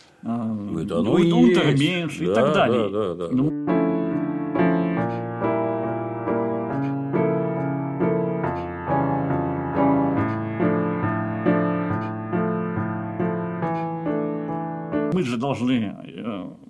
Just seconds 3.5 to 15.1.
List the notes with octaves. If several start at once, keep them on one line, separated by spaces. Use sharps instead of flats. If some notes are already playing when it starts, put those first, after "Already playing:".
Already playing: D3
F3 A3 C#4 E4
D3
F3 A3 C#4 E4
A#2
G3 A#3 E4
A#2
G3 A#3 E4
C#3
F3 A#3 E4 A4
C#3
F3 A#3 E4 A4
F2
C#3 E3 G3 C#4
F2
C#3 E3 G3 C#4
A2
F3 A3 D4
A2
F3 A3 D4
A2
F3 A3
A2
F3 A3
E3
A3 D4
E3
A3 D4